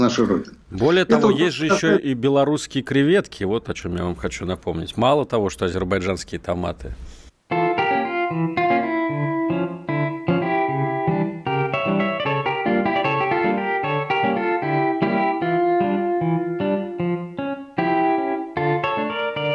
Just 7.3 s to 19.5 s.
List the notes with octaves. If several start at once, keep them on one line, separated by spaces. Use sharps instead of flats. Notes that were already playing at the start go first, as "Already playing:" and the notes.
E3 F4 A4
G4 A#4
A#3 C#4
F4
E3
F4
A#3 C#4
E4
D3
F3 C#4
D3 E4
F3 C#4
E4 G4
C#3
E3 G3 D4
C#3 G4 A#4
C#5 E5
E3 G3 D4
C#5 E5
D5
C#3 A4 C#5
G4 A#4
G3 A#3 D4 F4
E4 G4
D5
C#3 A4 C#5
G4
F4 A4
G3 A#3 D4
G4 A#4
D3 A4 C#5
G4 A#4
G3 A#3 C#4
F4 A4
D3 E4 G4
G3 A#3 C#4 E4 G4
E3 F4
G3 D4
E3
G3 D4
F3
C#4
F3 E4 G4
C#4
D3 F4 A4
A4 C#5
A3 D4
A#4 D5
D3 A#4 D5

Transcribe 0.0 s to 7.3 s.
нашей Родины. Более того, Это есть же еще и белорусские креветки, вот о чем я вам хочу напомнить. Мало того, что азербайджанские томаты.